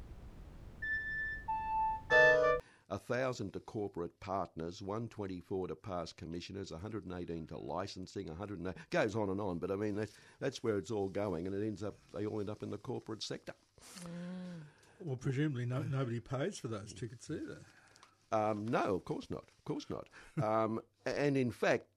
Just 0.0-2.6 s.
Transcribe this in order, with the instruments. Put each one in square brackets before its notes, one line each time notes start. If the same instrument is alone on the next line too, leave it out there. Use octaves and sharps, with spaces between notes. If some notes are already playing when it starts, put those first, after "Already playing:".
[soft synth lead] A6
A5
[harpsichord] D3 D#3 [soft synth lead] B4 [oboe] A5
[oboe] D5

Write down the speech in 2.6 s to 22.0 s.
A thousand to corporate partners, one twenty four to past commissioners, one hundred and eighteen to licensing, one hundred and goes on and on. But I mean that, that's where it's all going, and it ends up they all end up in the corporate sector. Well, presumably no, nobody pays for those tickets either. Um, no, of course not. Of course not. Um, and in fact,